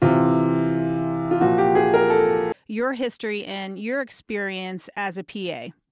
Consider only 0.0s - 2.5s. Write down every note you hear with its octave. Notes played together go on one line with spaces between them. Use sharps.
C3 E3 F4
F4
A#2 F3 F#4
G4
G#4
A#4
A4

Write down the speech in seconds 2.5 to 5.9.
your history and your experience as a PA?